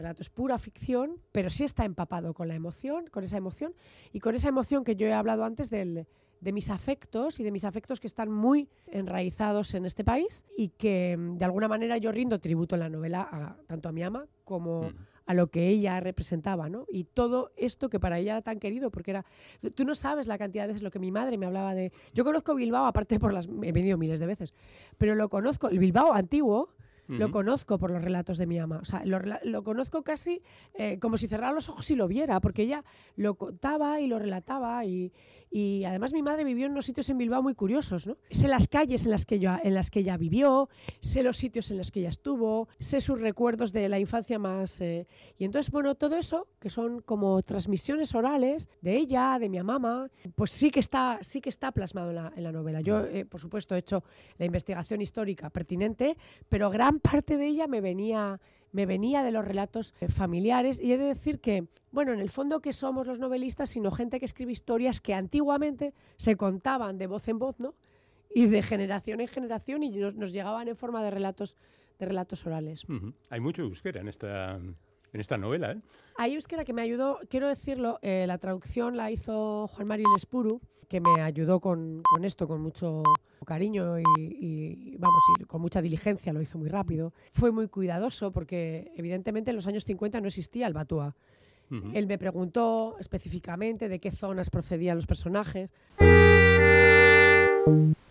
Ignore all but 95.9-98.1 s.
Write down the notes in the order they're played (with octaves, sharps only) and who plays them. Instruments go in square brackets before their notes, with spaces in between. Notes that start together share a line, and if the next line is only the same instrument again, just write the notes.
[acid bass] F2 [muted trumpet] G4 [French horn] G#4 [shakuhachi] A#4
[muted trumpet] D4 [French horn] G4
[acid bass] D#3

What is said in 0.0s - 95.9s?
relato es pura ficción, pero sí está empapado con la emoción, con esa emoción y con esa emoción que yo he hablado antes de mis afectos y de mis afectos que están muy enraizados en este país y que mm, de alguna manera yo rindo tributo en la novela tanto a mi ama como. A lo que ella representaba, ¿no? Y todo esto que para ella era tan querido, porque era... tú- no sabes la cantidad de veces lo que mi madre me hablaba de... Yo conozco Bilbao, aparte por las... He venido miles de veces, pero lo conozco, el Bilbao antiguo... Lo conozco por los relatos de mi ama. O sea, lo, lo conozco casi eh, como si cerrara los ojos y lo viera, porque ella lo contaba y lo relataba. Y, y además mi madre vivió en unos sitios en Bilbao muy curiosos, ¿no? Sé las calles en las, que yo, en las que ella vivió, sé los sitios en los que ella estuvo, sé sus recuerdos de la infancia más... eh, y entonces, bueno, todo eso, que son como transmisiones orales de ella, de mi mamá, pues sí que está, sí que está plasmado en la, en la novela. Yo, eh, por supuesto, he hecho la investigación histórica pertinente, pero gran parte de ella me venía me venía de los relatos eh, familiares y he de decir que, bueno, en el fondo que somos los novelistas, sino gente que escribe historias que antiguamente se contaban de voz en voz, ¿no? Y de generación en generación y nos, nos llegaban en forma de relatos, de relatos orales. Hay mucho euskera en esta, en esta novela, ¿eh? Hay euskera que me ayudó, quiero decirlo, eh, la traducción la hizo Juan Mario Lespuru, que me ayudó con, con esto, con mucho cariño y, y, vamos, y con mucha diligencia, lo hizo muy rápido. Fue muy cuidadoso porque evidentemente en los años 50 no existía el Él me preguntó específicamente de qué zonas procedían los personajes